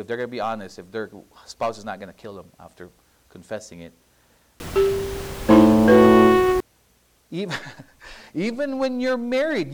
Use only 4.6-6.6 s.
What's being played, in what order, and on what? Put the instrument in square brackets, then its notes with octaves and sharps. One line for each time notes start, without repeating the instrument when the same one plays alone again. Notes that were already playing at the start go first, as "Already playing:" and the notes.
[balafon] G4
[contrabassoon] A2 [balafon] D#4 E4 C5
[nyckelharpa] F#4 [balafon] B4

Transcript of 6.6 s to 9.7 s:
Even, even when you're married,